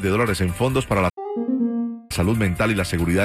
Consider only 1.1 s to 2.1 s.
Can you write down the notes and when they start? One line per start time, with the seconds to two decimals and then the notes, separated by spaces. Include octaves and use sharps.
1.17 G4
1.25 G#4
1.36 A#3
1.48 C4
1.60 A#3